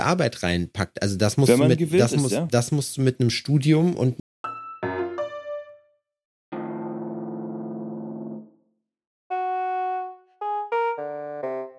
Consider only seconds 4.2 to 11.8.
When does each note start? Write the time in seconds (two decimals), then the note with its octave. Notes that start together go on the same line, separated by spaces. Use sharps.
4.44 E6
4.83 F#2
4.98 F4
5.18 D5
6.52 A2 D#3 F3
9.31 F#4
10.41 G#4
10.71 A#4
10.97 D3
11.42 C3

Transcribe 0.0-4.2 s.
Arbeit reinpackt. Also das musst du mit, das ist, musst, ja. das musst du mit einem Studium und